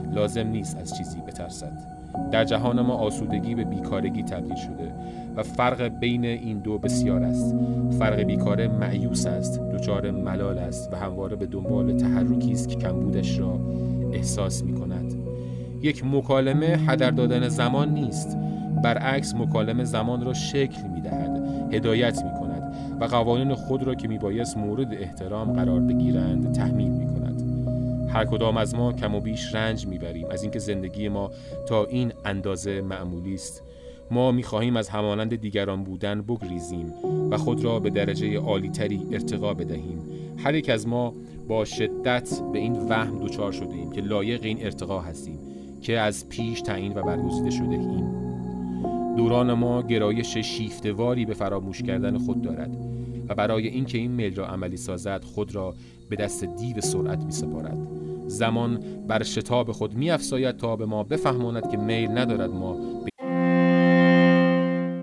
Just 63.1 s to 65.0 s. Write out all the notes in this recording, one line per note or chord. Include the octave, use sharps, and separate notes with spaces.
F3 C4